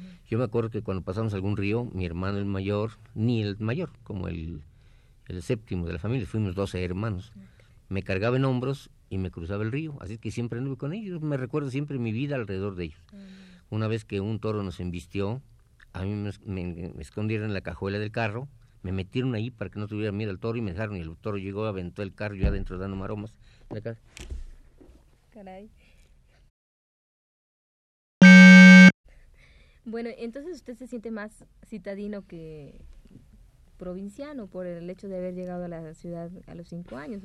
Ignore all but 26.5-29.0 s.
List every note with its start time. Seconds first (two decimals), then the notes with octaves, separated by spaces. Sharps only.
28.22 F#3 G6 C#7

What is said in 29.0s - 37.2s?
Bueno, entonces usted se siente más citadino que provinciano por el hecho de haber llegado a la ciudad a los cinco años.